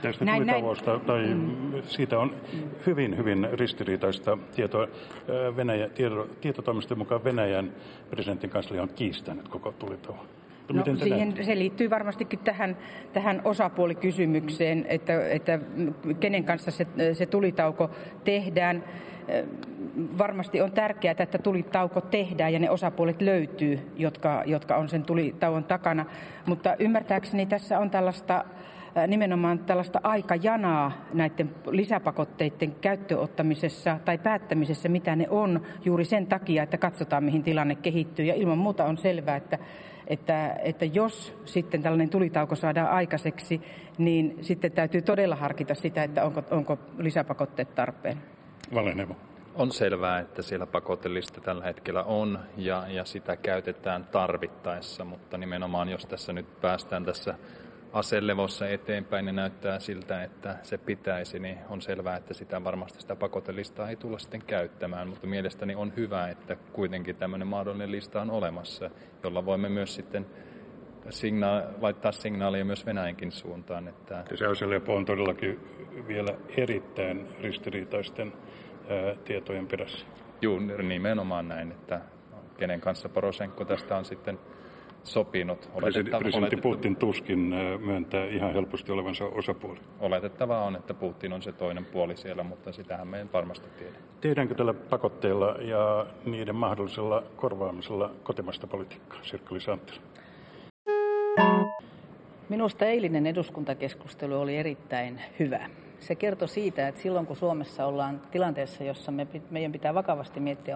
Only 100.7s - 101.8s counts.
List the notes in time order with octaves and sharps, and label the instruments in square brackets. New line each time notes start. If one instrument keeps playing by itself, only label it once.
[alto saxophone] G#4
[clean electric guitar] F#3 C#5 [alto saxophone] G#3 [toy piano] D#5 A5 B5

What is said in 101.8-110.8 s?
Minusta eilinen eduskuntakeskustelu oli erittäin hyvä. Se kertoi siitä, että silloin kun Suomessa ollaan tilanteessa, jossa me, meidän pitää vakavasti miettiä